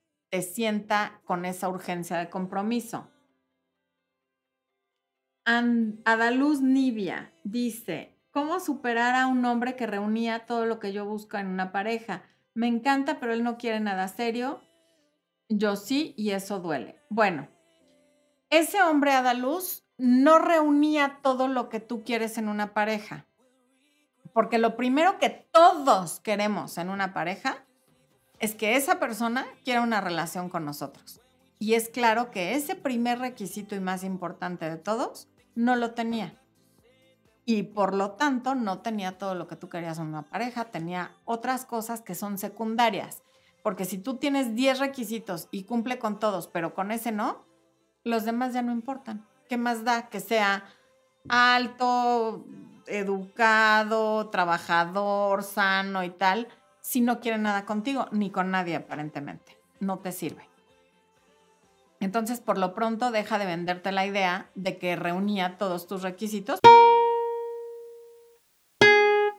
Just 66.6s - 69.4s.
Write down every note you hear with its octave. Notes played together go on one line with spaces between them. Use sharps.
A#4
G#4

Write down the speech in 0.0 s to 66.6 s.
te sienta con esa urgencia de compromiso. Adaluz Nivia dice, ¿cómo superar a un hombre que reunía todo lo que yo busco en una pareja? Me encanta, pero él no quiere nada serio. Yo sí, y eso duele. Bueno, ese hombre Adaluz no reunía todo lo que tú quieres en una pareja. Porque lo primero que todos queremos en una pareja es que esa persona quiera una relación con nosotros. Y es claro que ese primer requisito y más importante de todos no lo tenía. Y por lo tanto no tenía todo lo que tú querías en una pareja, tenía otras cosas que son secundarias. Porque si tú tienes 10 requisitos y cumple con todos, pero con ese no, los demás ya no importan. ¿Qué más da que sea alto, educado, trabajador, sano y tal, si no quiere nada contigo, ni con nadie aparentemente? No te sirve. Entonces, por lo pronto, deja de venderte la idea de que reunía todos tus requisitos,